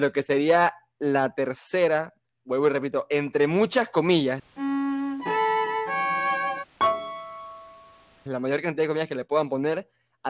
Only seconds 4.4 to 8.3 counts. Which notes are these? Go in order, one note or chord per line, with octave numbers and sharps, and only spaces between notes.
C#4
A4 B5
C#5 G5
E5 C#6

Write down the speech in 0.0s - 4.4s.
lo que sería la tercera, vuelvo y repito, entre muchas comillas,